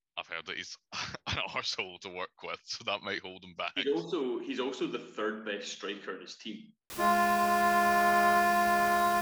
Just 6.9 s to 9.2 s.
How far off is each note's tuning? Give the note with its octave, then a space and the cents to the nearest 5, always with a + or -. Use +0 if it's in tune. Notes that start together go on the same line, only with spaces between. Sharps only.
G#3 +0 F4 +0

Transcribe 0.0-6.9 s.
I've heard that he's an arsehole to work with, so that might hold him back. he's also he's also the third best striker in his team,